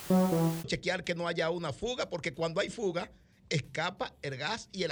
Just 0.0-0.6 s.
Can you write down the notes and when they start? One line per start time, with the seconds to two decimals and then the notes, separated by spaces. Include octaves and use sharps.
0.10 F#3
0.32 E3